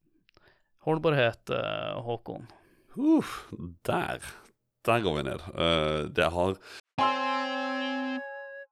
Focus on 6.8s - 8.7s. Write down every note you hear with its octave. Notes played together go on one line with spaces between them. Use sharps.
C4 C#5 G#5 C6 E6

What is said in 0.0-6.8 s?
Holdbarhet, eh, Håkon. Uh, der. Der går vi ned. Eh, det har